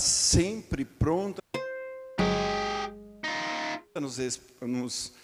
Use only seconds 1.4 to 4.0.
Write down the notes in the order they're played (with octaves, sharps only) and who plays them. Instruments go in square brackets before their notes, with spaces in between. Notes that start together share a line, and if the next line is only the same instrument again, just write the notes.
[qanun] C5
[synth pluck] G1 F#3 [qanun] G#3 [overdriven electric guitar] G4 G#4
[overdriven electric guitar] D#4 F4